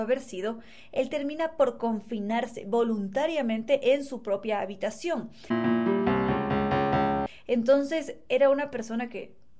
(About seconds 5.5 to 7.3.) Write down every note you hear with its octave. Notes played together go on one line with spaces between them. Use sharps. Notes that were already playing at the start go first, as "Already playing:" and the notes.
Already playing: A#2 E4
A#2
G3
C2
C#2
C#2
C#2
C#2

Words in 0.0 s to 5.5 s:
haber sido, él termina por confinarse voluntariamente en su propia habitación.